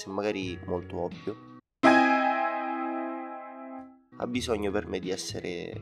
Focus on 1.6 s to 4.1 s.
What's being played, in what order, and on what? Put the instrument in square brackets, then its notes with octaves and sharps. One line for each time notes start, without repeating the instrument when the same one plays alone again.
[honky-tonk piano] C4 E4 D#5 G5 G#5 G#6